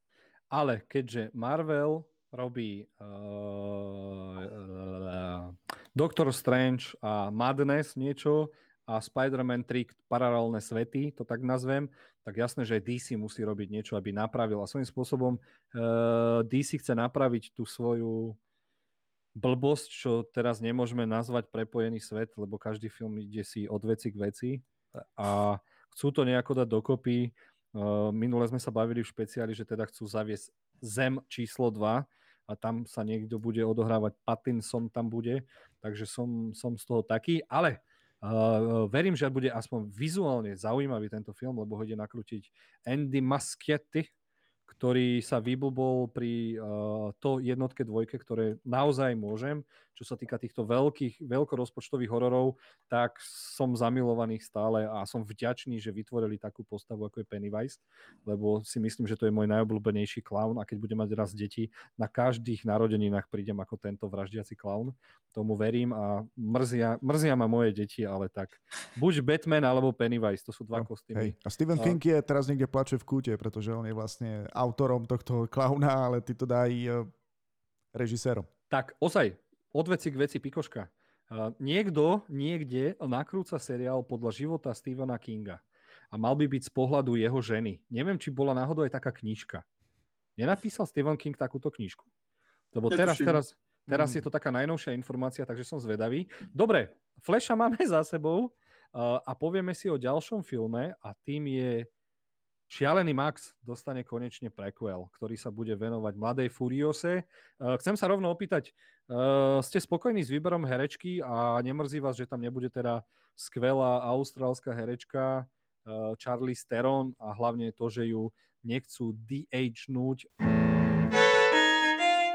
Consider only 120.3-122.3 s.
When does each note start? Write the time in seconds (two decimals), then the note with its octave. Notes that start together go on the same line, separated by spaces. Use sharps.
120.40 E2 A2
121.13 A4 B4 C#5 F#5
121.51 D#4 G#6
121.98 F4 F5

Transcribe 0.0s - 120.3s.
Ale keďže Marvel robí uh, Doctor Strange a Madness niečo a Spider-Man 3 paralelné svety, to tak nazvem, tak jasné, že DC musí robiť niečo, aby napravil. A svojím spôsobom uh, DC chce napraviť tú svoju blbosť, čo teraz nemôžeme nazvať prepojený svet, lebo každý film ide si od veci k veci a chcú to nejako dať dokopy. Minule sme sa bavili v špeciáli, že teda chcú zaviesť Zem číslo 2 a tam sa niekto bude odohrávať, Pattinson tam bude, takže som, som z toho taký, ale uh, verím, že bude aspoň vizuálne zaujímavý tento film, lebo ho ide nakrútiť Andy Muschietti, ktorý sa vyblbol pri uh, to jednotke, dvojke, ktoré naozaj môžem. Čo sa týka týchto veľkých, veľkorozpočtových hororov, tak som zamilovaný stále a som vďačný, že vytvorili takú postavu, ako je Pennywise, lebo si myslím, že to je môj najobľúbenejší klaun a keď budem mať raz deti, na každých narodeninách prídem ako tento vraždiaci klaun. Tomu verím a mrzia, mrzia ma moje deti, ale tak buď Batman alebo Pennywise, to sú dva no, kostýmy. A Stephen King je teraz niekde plače v kúte, pretože on je vlastne autorom tohto klauna, ale ty to daj e, režisérom. Tak, osaj, od veci k veci Pikoška. Uh, niekto niekde nakrúca seriál podľa života Stephena Kinga a mal by byť z pohľadu jeho ženy. Neviem, či bola náhodou aj taká knižka. Nenapísal Stephen King takúto knižku? Lebo teraz, teraz, teraz mm. je to taká najnovšia informácia, takže som zvedavý. Dobre, Flasha máme za sebou uh, a povieme si o ďalšom filme a tým je Šialený Max dostane konečne prequel, ktorý sa bude venovať mladej Furiose. E, chcem sa rovno opýtať, e, ste spokojní s výberom herečky a nemrzí vás, že tam nebude teda skvelá austrálska herečka Charlie Steron a hlavne to, že ju nechcú de-agenúť